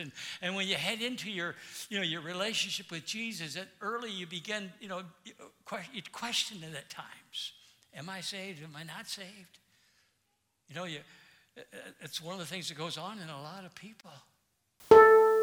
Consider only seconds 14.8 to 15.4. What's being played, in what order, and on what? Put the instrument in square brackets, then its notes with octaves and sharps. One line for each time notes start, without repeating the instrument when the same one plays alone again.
[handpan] A4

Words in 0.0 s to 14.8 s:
And and when you head into your you know your relationship with Jesus, at early you begin you know you question it at times. Am I saved? Am I not saved? You know, you, it's one of the things that goes on in a lot of people.